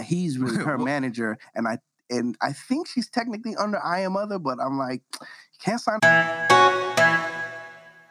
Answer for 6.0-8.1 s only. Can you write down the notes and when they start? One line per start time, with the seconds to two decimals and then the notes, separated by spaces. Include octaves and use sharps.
6.02 E3
6.50 C#4 F#4
6.97 E3